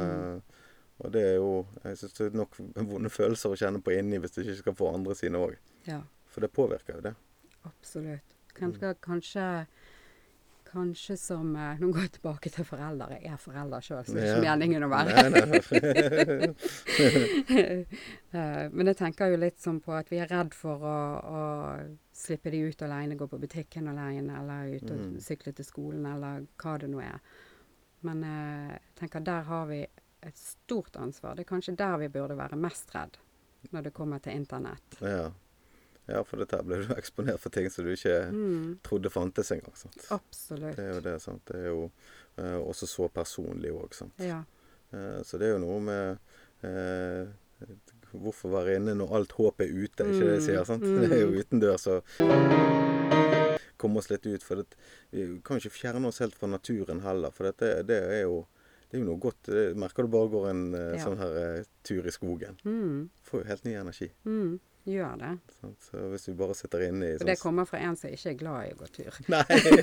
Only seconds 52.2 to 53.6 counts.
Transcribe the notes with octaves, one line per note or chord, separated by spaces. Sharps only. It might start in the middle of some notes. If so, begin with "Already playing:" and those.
Already playing: E3 G3 E4 G4
C#3 C#4
D#3 D#4
D#3 D#4
D#3 D#4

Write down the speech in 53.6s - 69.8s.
komme oss litt ut. For det, vi kan ikke fjerne oss helt fra naturen heller. For dette, det er jo det er jo noe godt. Det merker du bare går en eh, Ja. sånn her eh, tur i skogen. Mm, Får jo helt ny energi. mm, gjør det. Så hvis vi bare sitter inne i Og sånn det kommer fra en som ikke er glad i å gå tur. Nei,